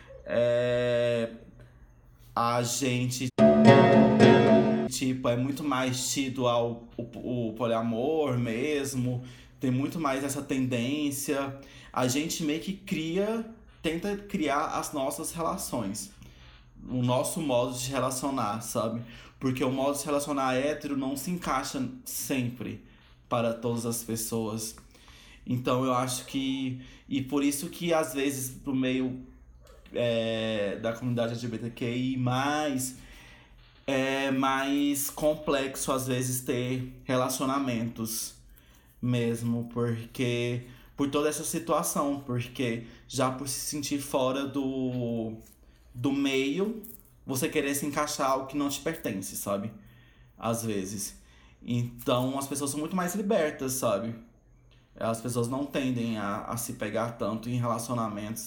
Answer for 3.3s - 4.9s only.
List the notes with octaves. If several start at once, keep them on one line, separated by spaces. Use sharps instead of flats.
D2
C#3 F#3 A#3
D2
C#3 F#3 A#3
D2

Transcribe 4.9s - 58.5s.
tipo, é muito mais tido ao o, o poliamor mesmo. Tem muito mais essa tendência. A gente meio que cria tenta criar as nossas relações. O nosso modo de relacionar, sabe? Porque o modo de relacionar hétero não se encaixa sempre para todas as pessoas. Então eu acho que. E por isso que às vezes pro meio é, da comunidade LGBTQI mais é mais complexo às vezes ter relacionamentos mesmo, porque por toda essa situação, porque já por se sentir fora do, do meio, você querer se encaixar algo que não te pertence, sabe? Às vezes. Então as pessoas são muito mais libertas, sabe? As pessoas não tendem a, a se pegar tanto em relacionamentos